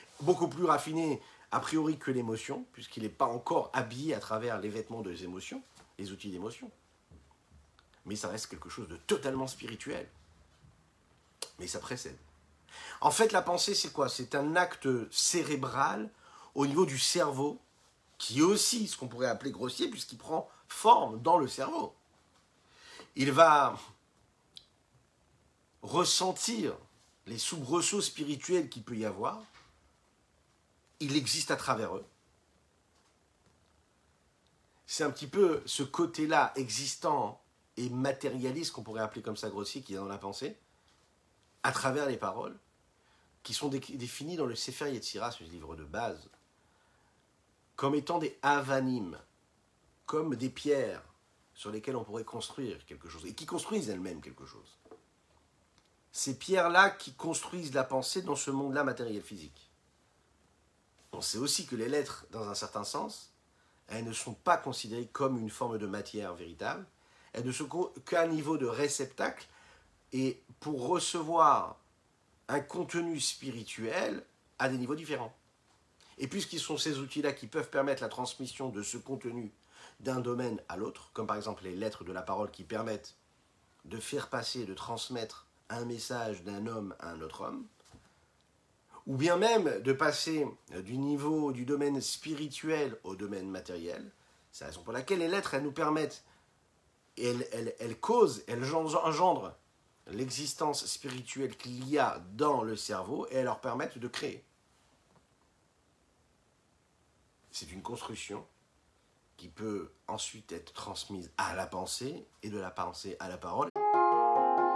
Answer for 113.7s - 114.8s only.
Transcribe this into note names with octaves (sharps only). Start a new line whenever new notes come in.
G#4
F4
A#3
C4
F4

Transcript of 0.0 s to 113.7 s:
Beaucoup plus raffiné, a priori, que l'émotion, puisqu'il n'est pas encore habillé à travers les vêtements des émotions, les outils d'émotion. Mais ça reste quelque chose de totalement spirituel. Mais ça précède. En fait, la pensée, c'est quoi? C'est un acte cérébral au niveau du cerveau, qui est aussi ce qu'on pourrait appeler grossier, puisqu'il prend forme dans le cerveau. Il va ressentir les soubresauts spirituels qu'il peut y avoir. Il existe à travers eux. C'est un petit peu ce côté-là existant et matérialiste qu'on pourrait appeler comme ça grossier qui est dans la pensée, à travers les paroles, qui sont définies dans le Sefer Yetzirah, ce livre de base, comme étant des avanim, comme des pierres sur lesquelles on pourrait construire quelque chose, et qui construisent elles-mêmes quelque chose. Ces pierres-là qui construisent la pensée dans ce monde-là matériel physique. On sait aussi que les lettres, dans un certain sens, elles ne sont pas considérées comme une forme de matière véritable, elles ne sont qu'à niveau de réceptacle, et pour recevoir un contenu spirituel à des niveaux différents. Et puisqu'ils sont ces outils-là qui peuvent permettre la transmission de ce contenu d'un domaine à l'autre, comme par exemple les lettres de la parole qui permettent de faire passer, de transmettre un message d'un homme à un autre homme, ou bien même de passer du niveau du domaine spirituel au domaine matériel. C'est la raison pour laquelle les lettres, elles nous permettent, elles, elles, elles causent, elles engendrent l'existence spirituelle qu'il y a dans le cerveau et elles leur permettent de créer. C'est une construction qui peut ensuite être transmise à la pensée, et de la pensée à la parole,